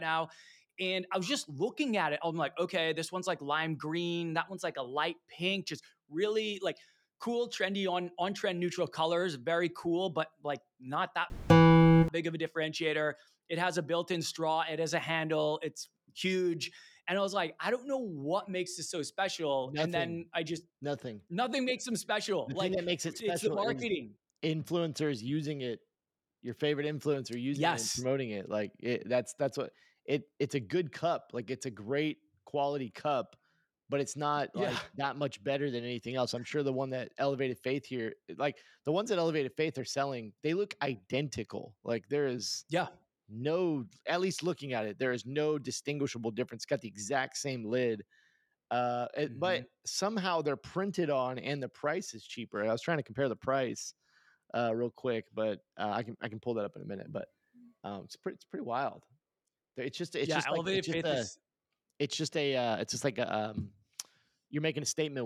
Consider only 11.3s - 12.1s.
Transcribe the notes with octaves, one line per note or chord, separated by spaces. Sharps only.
E3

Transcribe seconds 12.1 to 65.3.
big of a differentiator it has a built-in straw it has a handle it's huge and I was like, I don't know what makes this so special. Nothing. And then I just nothing. Nothing makes them special. The like that makes it special. It's the marketing. Influencers using it, your favorite influencer using yes. it, promoting it. Like it, that's that's what it. It's a good cup. Like it's a great quality cup, but it's not like that much better than anything else. I'm sure the one that Elevated Faith here, like the ones that Elevated Faith are selling, they look identical. Like there is yeah no, at least looking at it, there is no distinguishable difference. Got the exact same lid. Uh, mm-hmm. but somehow they're printed on and the price is cheaper. I was trying to compare the price uh, real quick, but uh, I can I can pull that up in a minute. But um, it's pretty it's pretty wild. It's just it's yeah, just like, it's just a, is- it's just a uh, it's just like a um, you're making a statement